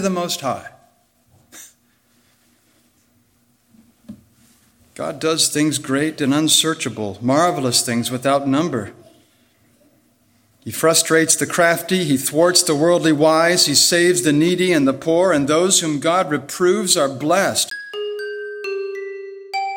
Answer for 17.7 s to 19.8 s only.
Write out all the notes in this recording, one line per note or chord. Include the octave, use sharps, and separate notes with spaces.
G#6
G#4
G6
G4
B6
G5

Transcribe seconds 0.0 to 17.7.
the Most High. God does things great and unsearchable, marvelous things without number. He frustrates the crafty, he thwarts the worldly wise, he saves the needy and the poor, and those whom God reproves are blessed.